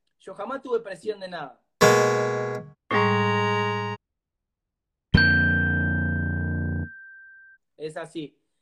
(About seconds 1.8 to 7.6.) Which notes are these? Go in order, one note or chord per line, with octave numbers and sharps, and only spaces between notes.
B2 G#3 A#3
A2 G3 G#3 A#5
F2 D3 A#3 G6 G7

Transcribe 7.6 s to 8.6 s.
es así.